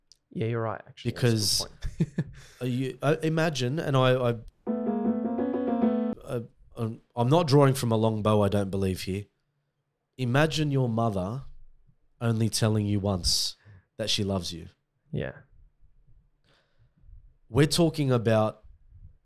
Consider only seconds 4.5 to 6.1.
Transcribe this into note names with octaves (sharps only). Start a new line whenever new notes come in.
A3 B3
G#3 A#3
A3 B3
A#3 C4
B3 C#4
B3 C#4
A#3 C4
A3 B3